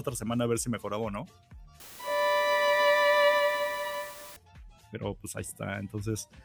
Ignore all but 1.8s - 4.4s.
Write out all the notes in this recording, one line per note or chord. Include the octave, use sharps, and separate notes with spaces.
D5 B5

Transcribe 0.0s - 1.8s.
otra semana a ver si mejoraba o no.